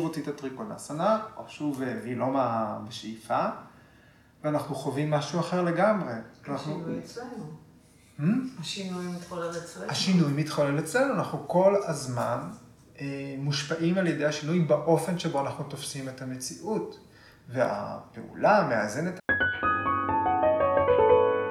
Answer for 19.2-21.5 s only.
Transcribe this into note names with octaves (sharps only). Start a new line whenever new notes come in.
G#6
F#6
D#6
C#6
A5
F#5
D#5
C#5
C#5
B4
A4
B4